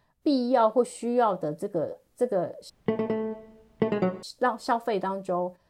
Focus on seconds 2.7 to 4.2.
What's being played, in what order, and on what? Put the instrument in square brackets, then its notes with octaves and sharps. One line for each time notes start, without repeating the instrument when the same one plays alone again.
[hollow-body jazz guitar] A3
A3
A3
A3
G#3
F#3